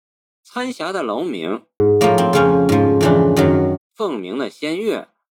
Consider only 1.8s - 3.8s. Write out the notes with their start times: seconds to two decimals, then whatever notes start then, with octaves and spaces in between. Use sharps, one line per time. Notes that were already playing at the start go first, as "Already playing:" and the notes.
Already playing: G#2
2.01 A2 F3 A#3
2.18 C4
2.33 F2 C#3 F3 C#4
2.69 G#2 F3
3.01 F2 C#3 E3 D4
3.37 F#2 D#3 F#3